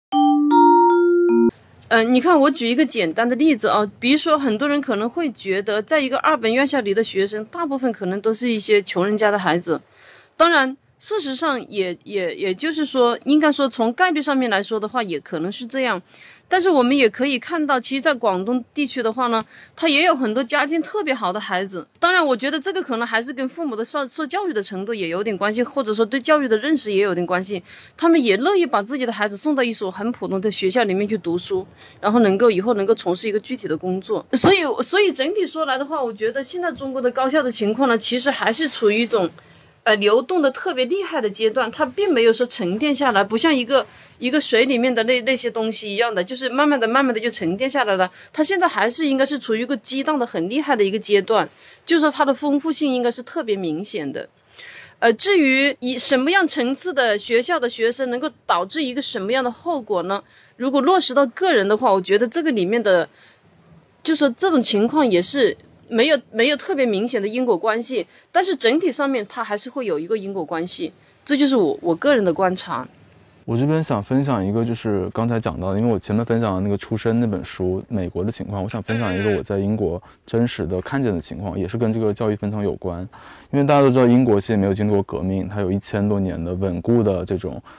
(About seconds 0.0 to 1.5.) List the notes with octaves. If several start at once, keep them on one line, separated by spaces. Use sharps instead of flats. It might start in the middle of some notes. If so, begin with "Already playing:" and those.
D4 G5
F4 A#5
F4
A#3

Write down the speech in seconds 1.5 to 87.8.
嗯，你看我举一个简单的例子啊，比如说很多人可能会觉得，在一个二本院校里的学生，大部分可能都是一些穷人家的孩子，当然。事实上，也也也就是说，应该说从概率上面来说的话，也可能是这样。但是我们也可以看到，其实，在广东地区的话呢，他也有很多家境特别好的孩子。当然，我觉得这个可能还是跟父母的受受教育的程度也有点关系，或者说对教育的认识也有点关系。他们也乐意把自己的孩子送到一所很普通的学校里面去读书，然后能够以后能够从事一个具体的工作。所以，所以整体说来的话，我觉得现在中国的高校的情况呢，其实还是处于一种。呃，流动的特别厉害的阶段，它并没有说沉淀下来，不像一个一个水里面的那那些东西一样的，就是慢慢的、慢慢的就沉淀下来了。它现在还是应该是处于一个激荡的很厉害的一个阶段，就是说它的丰富性应该是特别明显的。呃，至于以什么样层次的学校的学生能够导致一个什么样的后果呢？如果落实到个人的话，我觉得这个里面的，就是这种情况也是。没有没有特别明显的因果关系，但是整体上面它还是会有一个因果关系，这就是我我个人的观察。我这边想分享一个，就是刚才讲到的，因为我前面分享的那个出身那本书，美国的情况，我想分享一个我在英国真实的看见的情况，也是跟这个教育分层有关。因为大家都知道，英国其实没有经历过革命，它有一千多年的稳固的这种